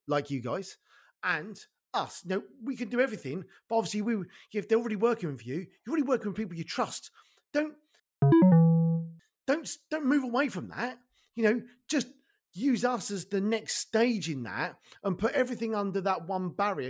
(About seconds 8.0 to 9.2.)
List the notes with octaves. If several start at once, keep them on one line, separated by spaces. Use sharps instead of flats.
C#3
E4
F#3
E3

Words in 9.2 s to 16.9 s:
don't don't move away from that. You know, just use us as the next stage in that and put everything under that one barrier